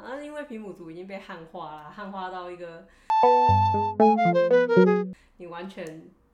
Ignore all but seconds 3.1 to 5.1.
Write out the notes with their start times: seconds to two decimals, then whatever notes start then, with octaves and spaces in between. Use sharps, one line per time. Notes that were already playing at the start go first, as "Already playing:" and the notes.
Already playing: A5
3.23 B3
3.49 G2
3.74 G#3
4.00 A3 G#5
4.17 F5
4.25 F3
4.34 C5
4.51 B3 B4
4.68 A#4
4.77 F#3
4.86 G#4